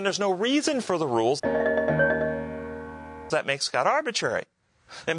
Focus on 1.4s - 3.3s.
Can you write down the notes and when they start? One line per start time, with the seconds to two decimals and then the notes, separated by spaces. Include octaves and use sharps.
1.43 D#2 D#3 A#3 C#4 D#5
1.55 D#5
1.60 E5
1.66 D#5
1.77 D#5
1.88 D#2 D#3 A#3 C#4 D#5
1.99 C#5
2.10 D#5
2.21 D#5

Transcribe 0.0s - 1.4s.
there's no reason for the rules